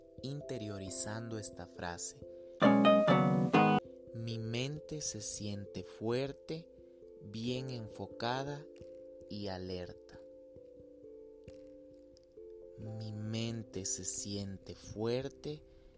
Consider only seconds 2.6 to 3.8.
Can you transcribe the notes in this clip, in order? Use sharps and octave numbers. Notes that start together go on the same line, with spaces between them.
B1 B2 G#3 C#4 D5
D#5
D#2 C#3 F#3 B3 D5
G#2 D#3 G#3 B3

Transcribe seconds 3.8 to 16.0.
Mi mente se siente fuerte bien enfocada y alerta. Mi mente se siente fuerte,